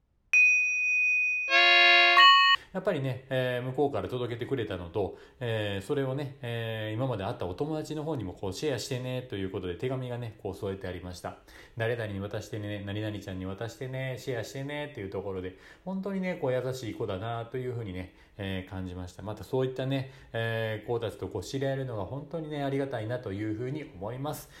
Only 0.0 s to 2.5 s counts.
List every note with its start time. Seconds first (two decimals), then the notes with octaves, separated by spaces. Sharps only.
0.33 D#7
1.51 F4 C#5
2.17 C#6 A#6 F#7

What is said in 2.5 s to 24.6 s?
やっぱりね、えー向こうから届けてくれたのと、えーそれをね、えー今まで会ったお友達の方にもこうシェアしてね、ということで手紙がね、こう添えてありました。誰々に渡してね、何々ちゃんに渡してね、シェアしてね、っていうところで、本当にね、こう優しい子だな、というふうにね、えーえ感じました。またそういったね、えー子たちとこう知り合えるのが本当にね、ありがたいなというふうに思います。